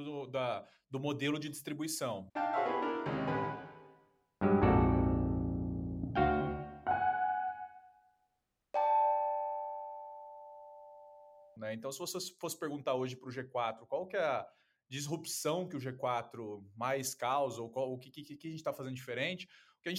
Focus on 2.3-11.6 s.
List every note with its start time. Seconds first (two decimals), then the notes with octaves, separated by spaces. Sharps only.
2.35 D4 D#4 F5 G5 A5
2.53 F#4 G#4 C5 C#5 E5 F5
2.65 B3 E4 G4 G#4 B4
2.82 D4 E4 A#4
3.06 D#2 C3 G#3 C#4
3.27 A1 D3 G4 B4 G#5 B5
4.41 G2 F#3 G#3 G4
4.62 A#1 F2 G#2 F#4 A4 D5
6.15 D2 F#4 F5 G5
6.87 F#5 G#5
8.74 D5 G5 A5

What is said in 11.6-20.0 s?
Né? Então, se você fosse perguntar hoje para o G4 qual que é a disrupção que o G4 mais causa, ou qual, o que, que, que a gente está fazendo diferente, o que a gente